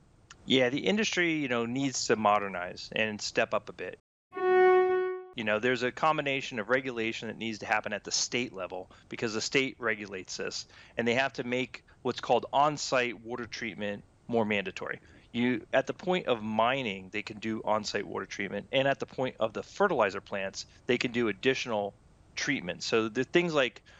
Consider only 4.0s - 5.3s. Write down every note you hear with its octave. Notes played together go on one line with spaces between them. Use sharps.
F#4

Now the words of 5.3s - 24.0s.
You know, there's a combination of regulation that needs to happen at the state level because the state regulates this, and they have to make what's called on-site water treatment more mandatory. You at the point of mining, they can do on-site water treatment, and at the point of the fertilizer plants, they can do additional treatment. So the things like,